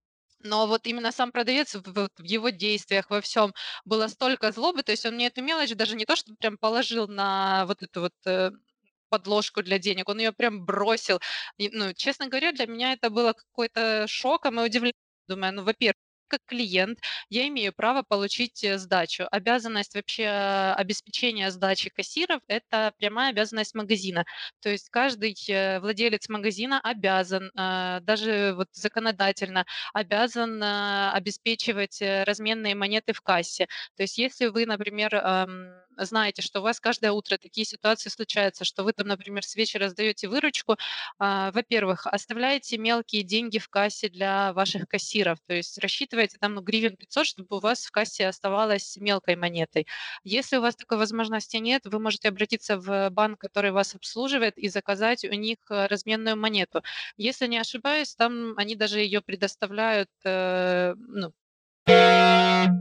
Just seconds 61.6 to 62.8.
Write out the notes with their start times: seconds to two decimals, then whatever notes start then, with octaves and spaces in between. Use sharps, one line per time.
61.88 F#3 A4 B4 F5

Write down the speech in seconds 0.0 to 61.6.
Но вот именно сам продавец в, его действиях, во всем было столько злобы, то есть он мне эту мелочь даже не то, что прям положил на вот эту вот э, подложку для денег, он ее прям бросил. И, ну, честно говоря, для меня это было какой-то шоком и удивлением. Думаю, ну, во-первых, как клиент я имею право получить э, сдачу. Обязанность вообще э, обеспечения сдачи кассиров– это прямая обязанность магазина. То есть каждый э, владелец магазина обязан, даже вот законодательно, обязан обеспечивать разменные монеты в кассе. То есть если вы, например, знаете, что у вас каждое утро такие ситуации случаются, что вы там, например, с вечера сдаете выручку, а, во-первых, оставляете мелкие деньги в кассе для ваших кассиров, то есть рассчитываете там ну, гривен 500, чтобы у вас в кассе оставалось мелкой монетой. Если у вас такой возможности нет, вы можете обратиться в банк, который вас обслуживает, и заказать у них э, разменную монету. Если не ошибаюсь, там они даже ее предоставляют э, ну,